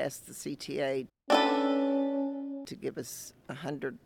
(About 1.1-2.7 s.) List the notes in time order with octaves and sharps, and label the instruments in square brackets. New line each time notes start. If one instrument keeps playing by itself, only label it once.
[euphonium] C#4 [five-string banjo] D4 A4 B4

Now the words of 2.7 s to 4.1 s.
to give us a hundred,